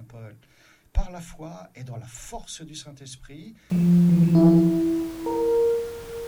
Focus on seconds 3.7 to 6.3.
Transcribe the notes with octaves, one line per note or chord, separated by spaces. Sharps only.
F3
E3
F3
E4
E4
A#4